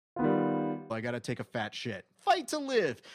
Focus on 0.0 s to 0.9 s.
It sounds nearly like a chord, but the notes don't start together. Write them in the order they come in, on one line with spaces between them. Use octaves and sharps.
F4 B3 D#3 G3